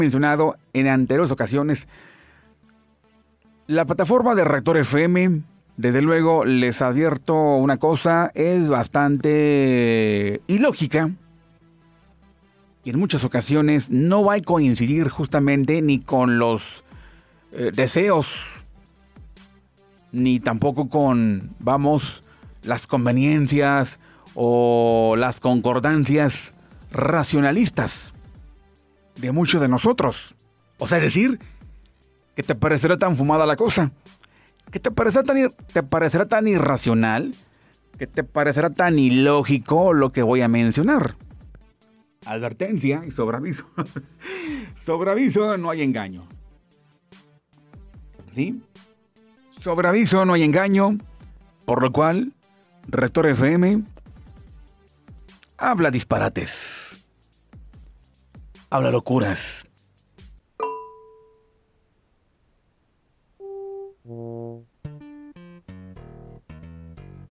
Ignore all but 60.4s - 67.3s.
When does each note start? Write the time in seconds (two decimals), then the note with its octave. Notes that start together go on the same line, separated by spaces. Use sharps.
60.60 A4 B5
63.41 G4
64.06 A#2
64.84 D3
65.01 D4
65.36 F3
65.68 F#2
65.96 D#1
66.49 D#2
66.62 E2
66.97 F#1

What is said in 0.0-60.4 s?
mencionado en anteriores ocasiones, la plataforma de Rector FM, desde luego les advierto una cosa, es bastante ilógica y en muchas ocasiones no va a coincidir justamente ni con los eh, deseos, ni tampoco con, vamos, las conveniencias o las concordancias racionalistas de muchos de nosotros. O sea, es decir, ¿Qué te parecerá tan fumada la cosa? ¿Qué te parecerá tan, irracional? ¿Qué te parecerá tan ilógico lo que voy a mencionar? Advertencia y sobreaviso. sobreaviso no hay engaño. ¿Sí? Sobreaviso no hay engaño. Por lo cual, Rector FM habla disparates. Habla locuras.